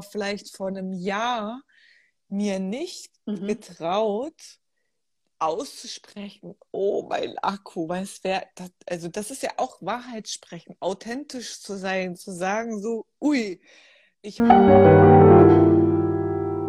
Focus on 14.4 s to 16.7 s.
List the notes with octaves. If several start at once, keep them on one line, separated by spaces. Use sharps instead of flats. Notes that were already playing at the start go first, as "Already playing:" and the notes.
Already playing: A#3
G3 F#5
G2 C#5
D#3 B4
A#3 G4
G3 A4
F4
E4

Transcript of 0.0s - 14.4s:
vielleicht vor einem Jahr mir nicht mhm. getraut auszusprechen. Oh, mein Akku, was wäre das? Also das ist ja auch Wahrheit sprechen, authentisch zu sein, zu sagen so, ui, ich